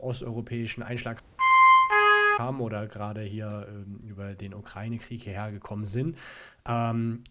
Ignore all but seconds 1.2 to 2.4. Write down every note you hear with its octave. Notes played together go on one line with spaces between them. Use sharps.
C6
G#4